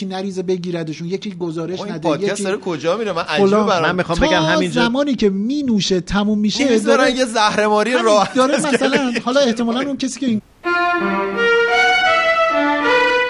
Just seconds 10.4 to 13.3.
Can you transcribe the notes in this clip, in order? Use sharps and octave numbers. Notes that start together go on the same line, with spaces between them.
F4
G3
A#4
F#5
E5
D4
B4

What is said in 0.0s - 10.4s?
نریزه بگیردشون یکی گزارش نده پادکست یکی داره کجا میره؟ من عجیبه. برام. من می‌خوام بگم همینجا زمانی که می نوشه تموم میشه داره- یه زهرماری همین راحت داره مثلا حالا احتمالا اون کسی که این